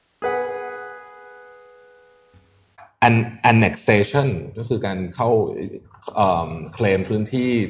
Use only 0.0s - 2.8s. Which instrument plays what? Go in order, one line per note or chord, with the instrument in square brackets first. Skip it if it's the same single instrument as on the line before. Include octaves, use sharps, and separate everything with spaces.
[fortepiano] G#4 B4 F#5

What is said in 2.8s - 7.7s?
an annexation ก็คือการเข้า เอ่อเคลมพื้นที่